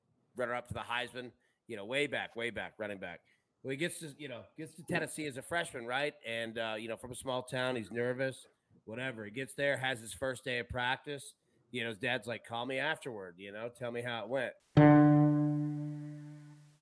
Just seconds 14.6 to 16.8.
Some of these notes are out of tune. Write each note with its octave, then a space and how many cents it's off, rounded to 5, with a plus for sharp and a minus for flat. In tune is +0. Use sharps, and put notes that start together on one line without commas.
D3 +20